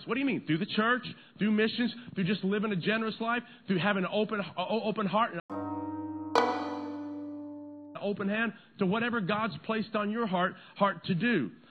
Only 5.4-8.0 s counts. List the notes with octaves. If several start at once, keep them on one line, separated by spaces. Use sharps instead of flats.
G2 D#4 A#5
B3 D4 B4